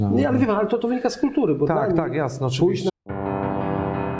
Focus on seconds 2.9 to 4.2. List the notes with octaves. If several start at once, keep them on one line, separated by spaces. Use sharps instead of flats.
E1 G2
C3
E2
E3
E1
C3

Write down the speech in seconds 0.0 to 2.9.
No. Nie, ale wiem, ale to, to wynika z kultury. Bo Tak, tak, Pójść oczywiście.